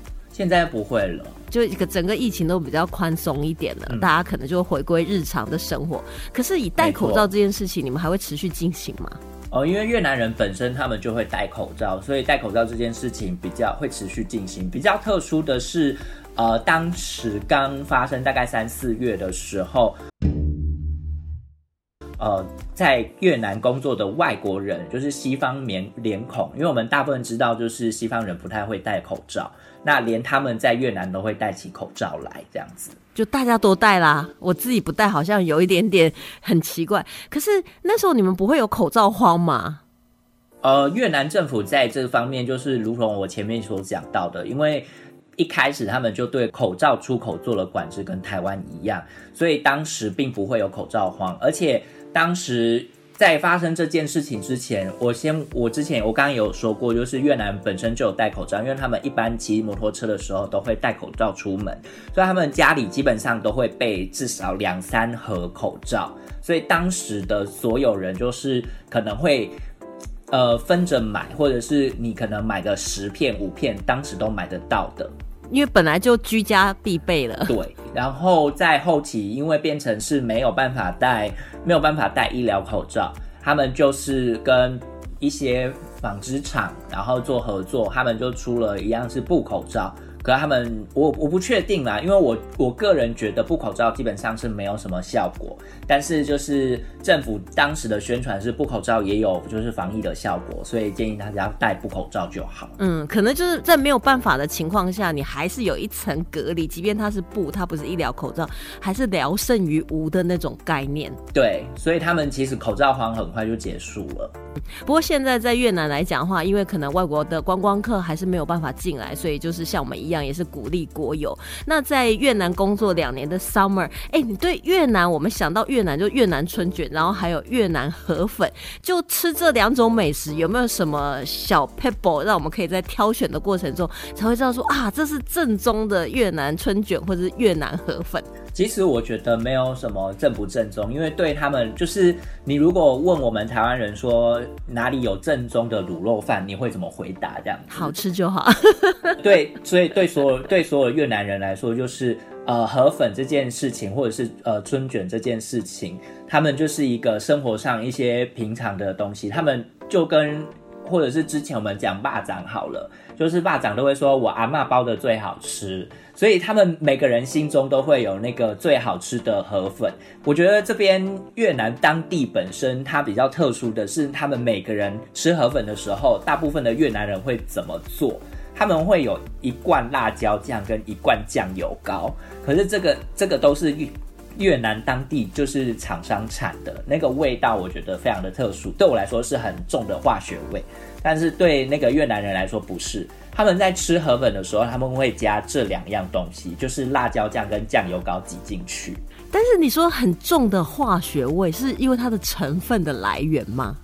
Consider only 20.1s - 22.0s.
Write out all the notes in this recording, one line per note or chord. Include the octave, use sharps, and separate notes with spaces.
D#1 D2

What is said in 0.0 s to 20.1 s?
现在不会了，就一个整个疫情都比较宽松一点了，大家可能就回归日常的生活。可是以戴口罩这件事情，你们还会持续进行吗？哦，因为越南人本身他们就会戴口罩，所以戴口罩这件事情比较会持续进行。比较特殊的是，呃，当时刚发生大概三四月的时候，